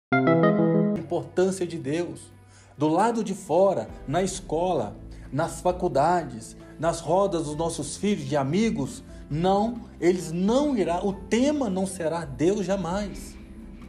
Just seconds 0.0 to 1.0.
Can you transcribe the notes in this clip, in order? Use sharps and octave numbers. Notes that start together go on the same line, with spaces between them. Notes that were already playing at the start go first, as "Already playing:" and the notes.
C3 F5
E3 E5
G#3 D#5
E3
G#3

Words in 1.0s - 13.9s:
importância de Deus. Do lado de fora, na escola, nas faculdades, nas rodas dos nossos filhos, de amigos, não, eles não irá, o tema não será Deus jamais.